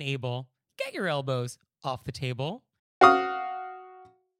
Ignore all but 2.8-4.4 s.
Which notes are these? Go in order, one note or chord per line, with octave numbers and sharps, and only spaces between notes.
F#4 F5 D#6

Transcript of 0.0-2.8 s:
able, get your elbows off the table.